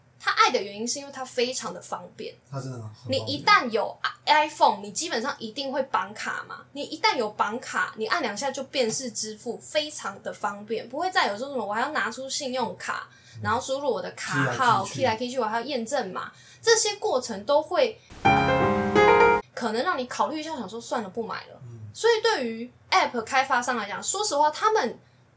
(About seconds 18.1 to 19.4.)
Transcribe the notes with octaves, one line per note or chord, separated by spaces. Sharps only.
F2 C#3 G#3 G5
G5
C5
G#2 G3
G#2 F3 G#3 G#4
A#4
A#4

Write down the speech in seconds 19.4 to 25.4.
可能让你考虑一下，想说算了，不买了。所以对于 App 开发商来讲，说实话，他们